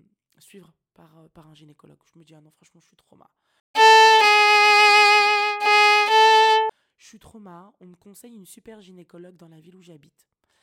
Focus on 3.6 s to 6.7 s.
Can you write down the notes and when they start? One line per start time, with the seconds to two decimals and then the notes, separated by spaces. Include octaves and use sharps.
3.77 A4
4.24 G#4
5.63 G#4
6.10 A4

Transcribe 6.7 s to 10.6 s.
Je suis trauma. On me conseille une super gynécologue dans la ville où j'habite.